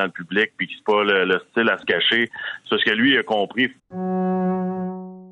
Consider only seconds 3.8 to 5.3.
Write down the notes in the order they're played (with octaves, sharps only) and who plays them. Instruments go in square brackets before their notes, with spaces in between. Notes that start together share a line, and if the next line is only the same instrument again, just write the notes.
[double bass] F#3